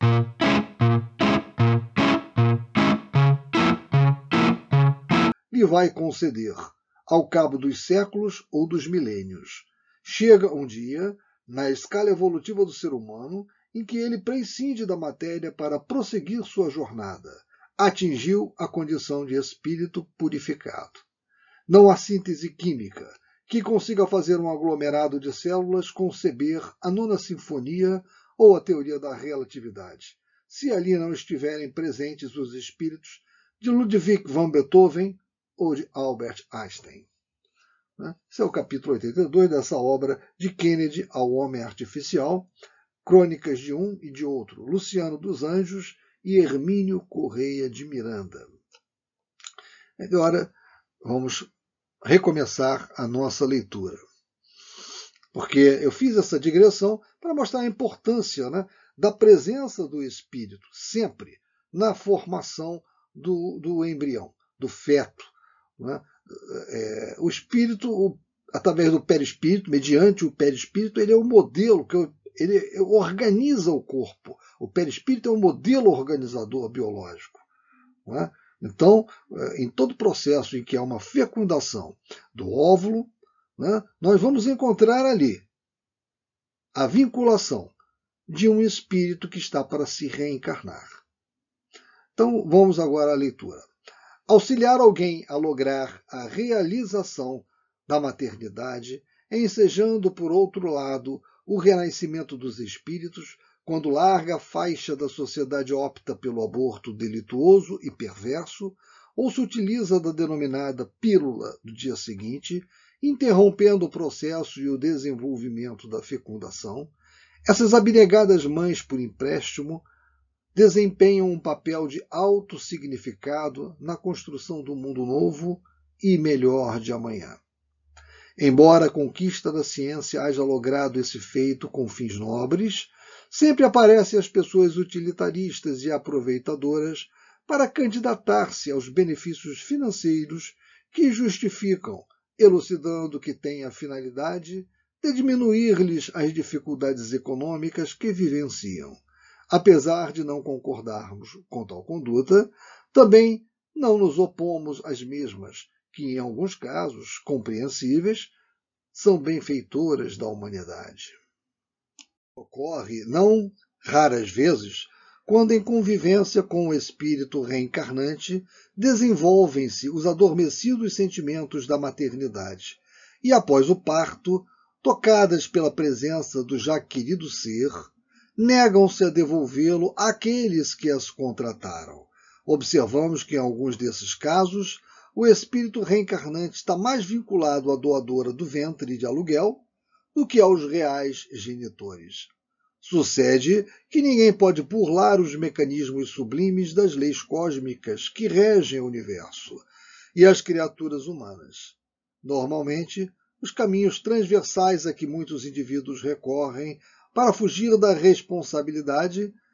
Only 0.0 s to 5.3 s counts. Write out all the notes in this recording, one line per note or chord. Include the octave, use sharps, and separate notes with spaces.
A#2
G#3 C#4 E4
A#2
G#3 C#4 E4
A#2
G#3 C#4 E4
A#2
G#3 C#4 E4
C#3
F3 A#3 E4
C#3
F3 A#3 E4
C#3
F3 A#3 E4